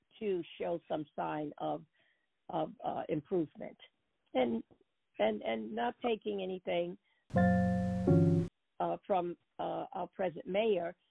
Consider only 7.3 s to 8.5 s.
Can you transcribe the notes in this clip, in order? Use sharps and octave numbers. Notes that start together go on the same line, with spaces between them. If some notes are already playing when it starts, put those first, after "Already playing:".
F#2 A#2 F#3 C5 F5 A6
G2 D3 E3 C#4 F4 F#4